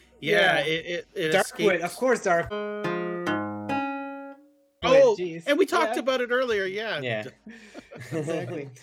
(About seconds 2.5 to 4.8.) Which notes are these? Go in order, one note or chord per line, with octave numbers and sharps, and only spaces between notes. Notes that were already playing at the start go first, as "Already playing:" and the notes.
Already playing: G#3
F3
G#2
C#4